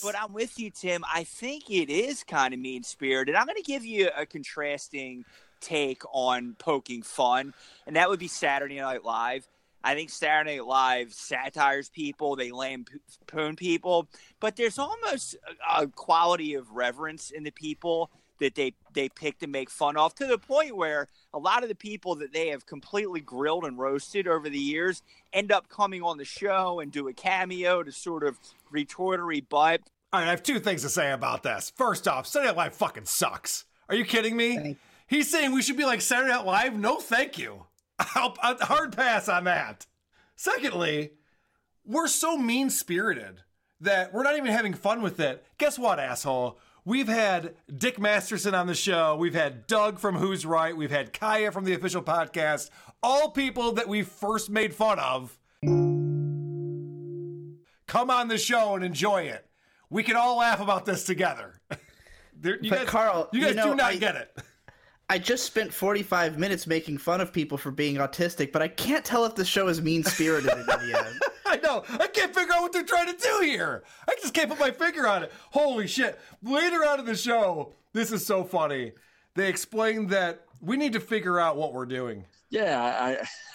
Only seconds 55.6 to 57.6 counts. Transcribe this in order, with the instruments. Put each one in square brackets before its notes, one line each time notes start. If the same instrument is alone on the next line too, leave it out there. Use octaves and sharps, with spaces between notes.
[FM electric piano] D3 F4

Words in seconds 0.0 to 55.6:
But I'm with you, Tim. I think it is kind of mean spirited. I'm going to give you a contrasting take on poking fun, and that would be Saturday Night Live. I think Saturday Night Live satires people, they lampoon people, but there's almost a, a quality of reverence in the people that they they pick to make fun of to the point where a lot of the people that they have completely grilled and roasted over the years end up coming on the show and do a cameo to sort of retort or rebut. All right, I have two things to say about this. First off, Saturday Night Live fucking sucks. Are you kidding me? He's saying we should be like Saturday Night Live? No, thank you. I'll, I'll- hard pass on that. Secondly, we're so mean spirited that we're not even having fun with it. Guess what, asshole? We've had Dick Masterson on the show. We've had Doug from Who's Right. We've had Kaya from the official podcast. All people that we first made fun of